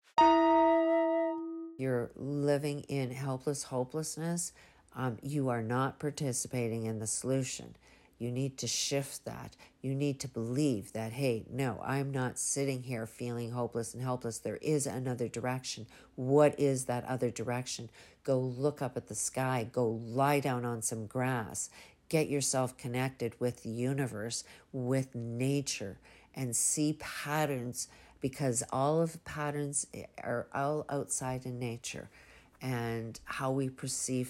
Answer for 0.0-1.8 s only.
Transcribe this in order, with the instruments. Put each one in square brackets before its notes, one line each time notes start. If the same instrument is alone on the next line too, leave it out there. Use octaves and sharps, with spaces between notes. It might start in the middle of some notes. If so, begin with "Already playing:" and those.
[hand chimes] E4 D#6 [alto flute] E5 [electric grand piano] A#5